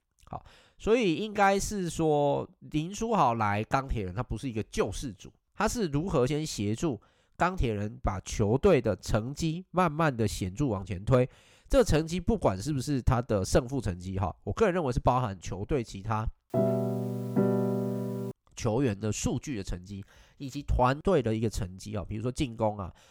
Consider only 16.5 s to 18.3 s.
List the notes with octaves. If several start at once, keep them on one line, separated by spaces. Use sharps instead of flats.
B2 G3 E5
B2 G3